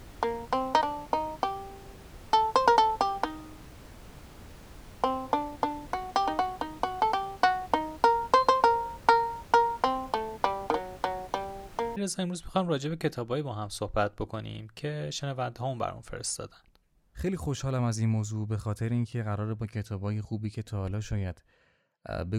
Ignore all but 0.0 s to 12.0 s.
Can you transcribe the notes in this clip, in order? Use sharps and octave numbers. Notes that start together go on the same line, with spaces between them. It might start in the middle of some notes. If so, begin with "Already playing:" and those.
A#3
C4
D#4
D4
D#4
G4
A4
C5
A#4
A4
G4
D#4
C4
D4
D4
F#4
G4
D#4
F#4
D#4
F#4
A4
G4
F#4
D#4
A#4
C5
C5
A#4
A#4
A#4
C4
A3
G3
D#3
F#3
F#3
G3
A#3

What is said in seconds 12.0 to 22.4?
رضا امروز می‌خوام راجع به کتابایی با هم صحبت بکنیم که شنونده هم برام فرستادن. خیلی خوشحالم از این موضوع به خاطر اینکه قراره با کتابای خوبی که تا حالا شاید به